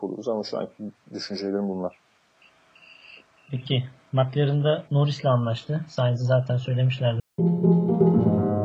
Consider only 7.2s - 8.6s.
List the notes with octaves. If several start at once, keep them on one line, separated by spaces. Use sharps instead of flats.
F3 G#3
F3 G#3
G3 A#3
F3 G#3
G2 A#2
G#2
G#2